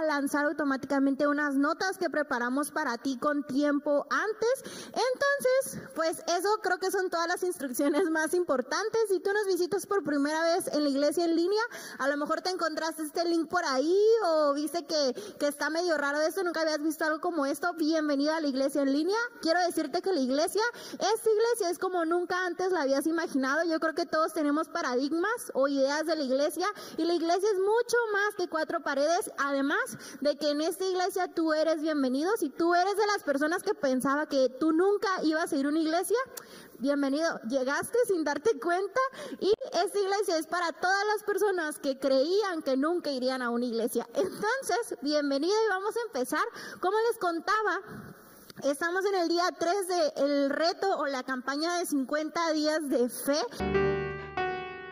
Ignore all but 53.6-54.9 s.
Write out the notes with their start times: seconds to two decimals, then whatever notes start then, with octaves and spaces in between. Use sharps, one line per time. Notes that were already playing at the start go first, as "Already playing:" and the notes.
Already playing: D2 D3 G3 A#3 F#4
53.74 G4
54.37 F#4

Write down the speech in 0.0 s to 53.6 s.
lanzar automáticamente unas notas que preparamos para ti con tiempo antes entonces, pues eso creo que son todas las instrucciones más importantes. Si tú nos visitas por primera vez en la iglesia en línea, a lo mejor te encontraste este link por ahí o viste que, que está medio raro esto, nunca habías visto algo como esto. Bienvenido a la iglesia en línea. Quiero decirte que la iglesia, esta iglesia es como nunca antes la habías imaginado. Yo creo que todos tenemos paradigmas o ideas de la iglesia y la iglesia es mucho más que cuatro paredes. Además de que en esta iglesia tú eres bienvenido. Si tú eres de las personas que pensaba que tú nunca ibas a ir a una iglesia, bienvenido. Llegaste sin darte cuenta y esta iglesia es para todas las personas que creían que nunca irían a una iglesia. Entonces, bienvenido y vamos a empezar. Como les contaba, Estamos en el día 3 del reto o la campaña de 50 días de fe.